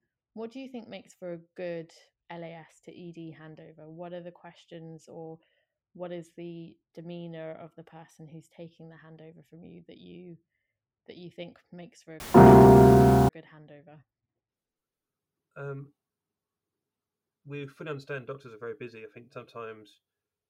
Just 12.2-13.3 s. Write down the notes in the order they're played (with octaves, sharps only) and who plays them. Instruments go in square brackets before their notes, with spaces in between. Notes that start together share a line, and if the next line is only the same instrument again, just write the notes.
[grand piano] D2 C3 G3 A#3 F4